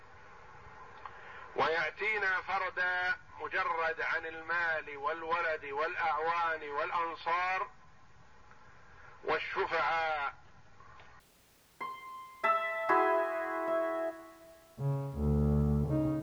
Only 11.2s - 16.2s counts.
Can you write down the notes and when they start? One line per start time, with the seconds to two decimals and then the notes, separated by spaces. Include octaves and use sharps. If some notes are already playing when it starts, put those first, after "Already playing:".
11.81 C6
12.44 E5 A5 E6
12.89 E4 F#4 G#4 C6
13.67 E5
14.79 C#3
15.17 D2
15.88 C#3 D#4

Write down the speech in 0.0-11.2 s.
ويأتينا فردا مجرد عن المال والولد والأعوان والأنصار والشفعاء.